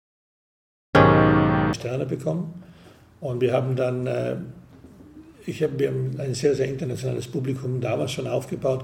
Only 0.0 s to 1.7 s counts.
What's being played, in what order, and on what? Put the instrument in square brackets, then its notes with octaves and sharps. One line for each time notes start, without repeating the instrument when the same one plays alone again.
[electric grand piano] B1 D#3 G4 [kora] G#2 C#4